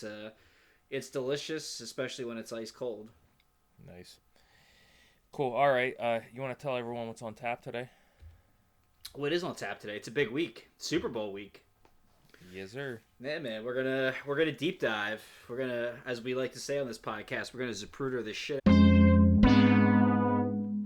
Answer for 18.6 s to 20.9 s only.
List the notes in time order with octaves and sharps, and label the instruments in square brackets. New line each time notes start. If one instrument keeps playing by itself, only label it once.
[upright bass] F2 C#4 [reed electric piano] G#3 [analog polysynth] C5
[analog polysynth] G#2 B3 [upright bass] C4 D4